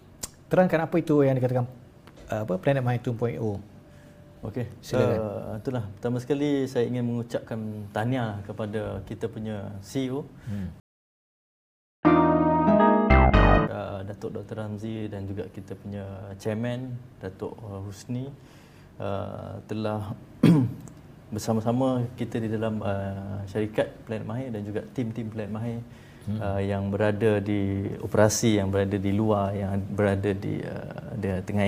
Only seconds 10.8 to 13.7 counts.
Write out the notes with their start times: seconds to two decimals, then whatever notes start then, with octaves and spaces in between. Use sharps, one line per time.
12.05 E2 D4 D#4 F4 D5
12.67 G#3 E5
12.80 A#3 G#4
13.10 C2 E4 G4 E5 C7
13.34 G1 A2 D3 E3 D#5 G6 D#7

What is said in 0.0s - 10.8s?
terangkan apa itu yang dikatakan uh, apa Planet Mind 2.0. Okey, silakan. Uh, itulah pertama sekali saya ingin mengucapkan tahniah kepada kita punya CEO hmm.